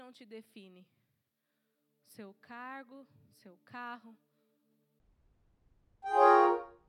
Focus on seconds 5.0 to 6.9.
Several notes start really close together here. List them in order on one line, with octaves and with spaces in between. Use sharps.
G5 G#4 F4 C#5 A#4